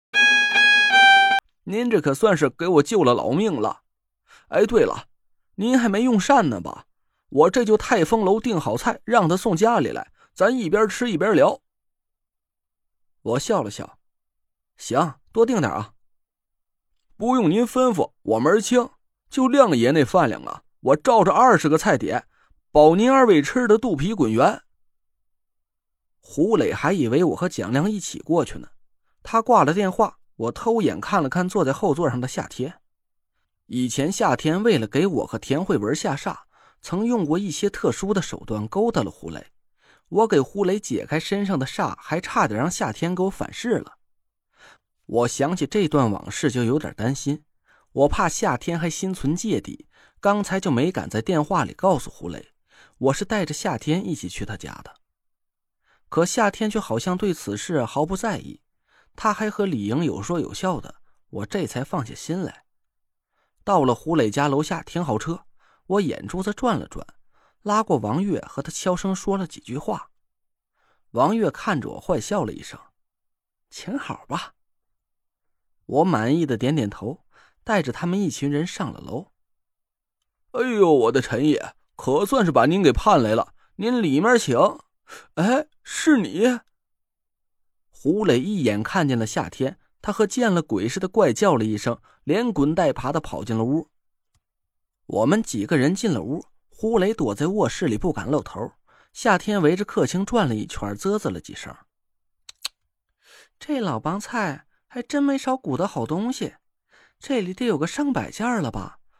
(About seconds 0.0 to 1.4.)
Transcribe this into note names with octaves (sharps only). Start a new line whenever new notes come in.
G#5
G#5
G5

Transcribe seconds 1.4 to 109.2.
您这可算是给我救了老命了。哎，对了，您还没用膳呢吧？”我这就泰丰楼订好菜，让他送家里来，咱一边吃一边聊。我笑了笑，行，多订点啊。不用您吩咐，我门儿清，就亮爷那饭量啊，我照着二十个菜点，保您二位吃的肚皮滚圆。胡磊还以为我和蒋亮一起过去呢，他挂了电话，我偷眼看了看坐在后座上的夏天。以前夏天为了给我和田慧文下煞。曾用过一些特殊的手段勾搭了胡雷，我给胡雷解开身上的煞，还差点让夏天给我反噬了。我想起这段往事就有点担心，我怕夏天还心存芥蒂，刚才就没敢在电话里告诉胡雷，我是带着夏天一起去他家的。可夏天却好像对此事毫不在意，他还和李莹有说有笑的，我这才放下心来。到了胡磊家楼下，停好车。我眼珠子转了转，拉过王月，和他悄声说了几句话。王月看着我，坏笑了一声：“请好吧。”我满意的点点头，带着他们一群人上了楼。哎呦，我的陈爷，可算是把您给盼来了，您里面请。哎，是你。胡磊一眼看见了夏天，他和见了鬼似的，怪叫了一声，连滚带爬的跑进了屋。我们几个人进了屋，胡磊躲在卧室里不敢露头。夏天围着客厅转了一圈，啧啧了几声。这老帮菜还真没少鼓捣好东西，这里得有个上百件了吧？